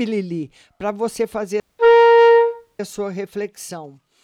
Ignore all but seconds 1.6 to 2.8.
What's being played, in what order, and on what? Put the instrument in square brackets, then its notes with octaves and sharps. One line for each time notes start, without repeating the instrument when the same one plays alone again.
[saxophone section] A#4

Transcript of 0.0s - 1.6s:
Lili? Para você fazer